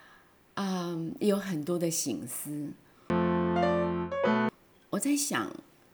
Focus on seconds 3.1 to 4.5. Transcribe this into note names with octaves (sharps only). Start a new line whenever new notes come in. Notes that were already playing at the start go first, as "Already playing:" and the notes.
Already playing: F2 F3 A3
F5
D5
C#5
B2 A3 B4